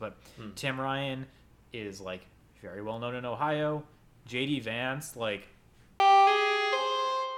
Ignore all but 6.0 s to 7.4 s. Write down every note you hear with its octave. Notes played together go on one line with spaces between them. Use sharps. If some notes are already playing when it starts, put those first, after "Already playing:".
Already playing: G4
G#4
C5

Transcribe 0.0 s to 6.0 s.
But Hmm. Tim Ryan is like very well known in Ohio. JD Vance, like,